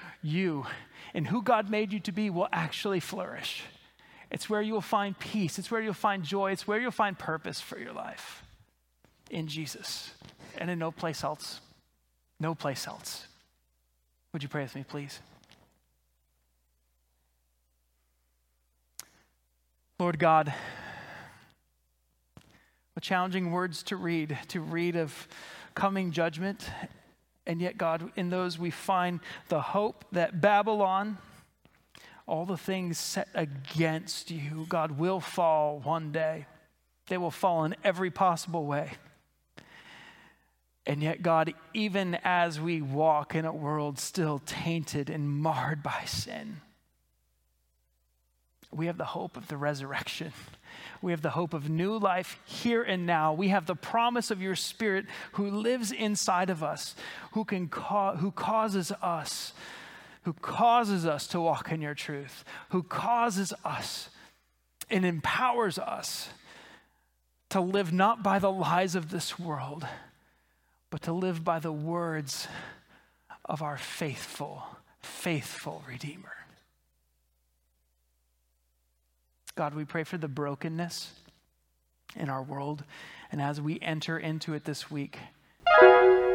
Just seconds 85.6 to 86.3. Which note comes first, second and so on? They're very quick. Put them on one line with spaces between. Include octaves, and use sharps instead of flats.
F5 D#5 G#5 B4 F#4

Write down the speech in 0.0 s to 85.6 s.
you and who God made you to be will actually flourish. It's where you will find peace. It's where you'll find joy. It's where you'll find purpose for your life in Jesus and in no place else. No place else. Would you pray with me, please? Lord God, what challenging words to read, to read of coming judgment. And yet, God, in those we find the hope that Babylon, all the things set against you, God, will fall one day. They will fall in every possible way. And yet, God, even as we walk in a world still tainted and marred by sin, we have the hope of the resurrection. We have the hope of new life here and now. We have the promise of your Spirit who lives inside of us, who, can ca- who causes us, who causes us to walk in your truth, who causes us and empowers us to live not by the lies of this world but to live by the words of our faithful, faithful Redeemer. God, we pray for the brokenness in our world. And as we enter into it this week,